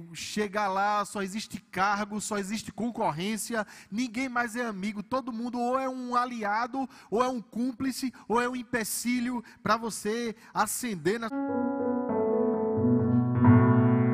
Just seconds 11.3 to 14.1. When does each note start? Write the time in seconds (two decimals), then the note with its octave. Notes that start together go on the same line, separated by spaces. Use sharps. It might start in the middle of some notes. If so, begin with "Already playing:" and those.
Already playing: C#4
11.49 B3
11.79 B3
12.09 A3
12.32 B3
12.54 A3
12.77 B2
12.99 B2
13.35 B2
13.44 A2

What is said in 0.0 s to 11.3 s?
chegar lá, só existe cargo, só existe concorrência, ninguém mais é amigo, todo mundo ou é um aliado, ou é um cúmplice, ou é um empecilho para você ascender na